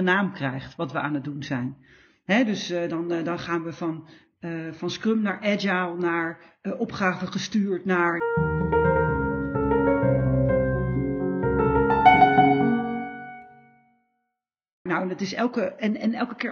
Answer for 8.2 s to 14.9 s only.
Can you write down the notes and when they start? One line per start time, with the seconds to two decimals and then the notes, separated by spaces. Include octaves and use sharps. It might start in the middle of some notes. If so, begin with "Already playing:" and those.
Already playing: A#4
8.37 D#2
8.60 D#2 A#4
8.72 A#4
8.84 D#2 C5
8.96 A#4
9.08 C#2
9.31 C#4
9.54 C#2 A4
9.71 A#4
9.78 C#4
9.87 C#5
10.02 C2 C5
10.18 C#5
10.25 C3
10.33 C5
10.49 C2 C5
10.73 F#3
10.96 C#3
11.20 F#3
11.43 C#2 A#4
11.59 A4
11.66 C#2
11.75 A#4
11.90 F#2 A5
12.06 F#5
12.14 C#3
12.21 F#5
12.37 C#3 F#5
12.61 A#3